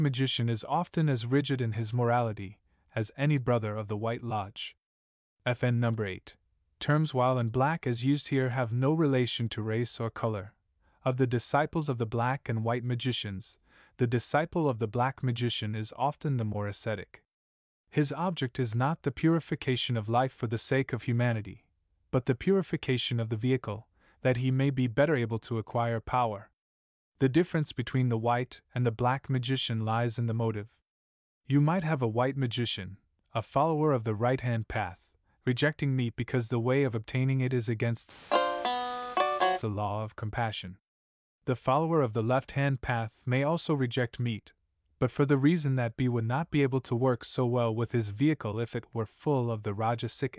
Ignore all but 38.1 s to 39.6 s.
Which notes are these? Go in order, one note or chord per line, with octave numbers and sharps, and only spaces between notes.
D4 F4 C5
B3
F#4 D5
F3 F#3 F#4